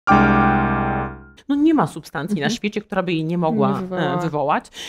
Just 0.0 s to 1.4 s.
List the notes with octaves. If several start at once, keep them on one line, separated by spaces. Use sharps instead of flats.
C2 G#3 D4 G5 D6 F6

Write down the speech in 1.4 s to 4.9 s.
No nie ma substancji mhm. na świecie, która by jej nie mogła nie wywołać.